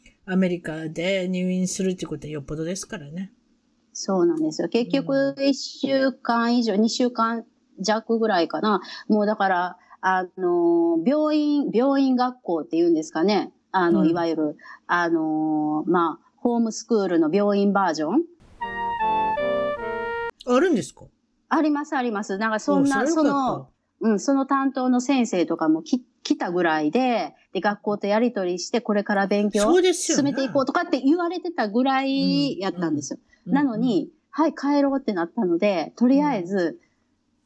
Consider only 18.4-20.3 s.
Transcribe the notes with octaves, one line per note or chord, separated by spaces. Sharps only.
A#2 G3 A#3 A#5
G2 F3 A3 A5
C3 G3 A#3 D5
A#2 A3 A#4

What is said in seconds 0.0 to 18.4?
アメリカで入院するってことはよっぽどですからね。そうなんですよ。結局、1週間以上、2週間 弱ぐらいかな。もうだから、あの、病院、病院学校って言うんですかね。あの、うんいわゆる、あの、まあ、ホームスクールの病院バージョン